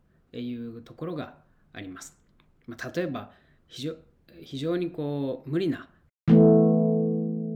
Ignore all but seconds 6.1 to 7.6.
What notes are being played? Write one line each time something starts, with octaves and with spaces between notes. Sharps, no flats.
E3 A3 B3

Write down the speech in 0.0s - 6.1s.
というところがあります。まあ、例えば非常非常にこう無理な